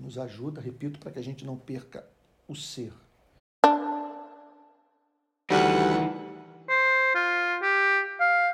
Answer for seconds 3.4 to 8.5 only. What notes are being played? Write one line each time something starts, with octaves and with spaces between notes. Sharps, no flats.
D4
D2 D#3 E3 G3 F#5
C5
F4
G4
F5